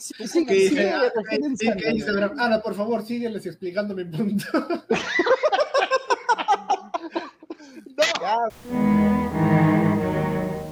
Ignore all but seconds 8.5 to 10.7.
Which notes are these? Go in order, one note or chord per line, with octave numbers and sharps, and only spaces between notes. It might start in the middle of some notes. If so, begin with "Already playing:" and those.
E2 D#3 G#3 B3
G#2 D#3 E3 G#3
D#2 D#3 F#3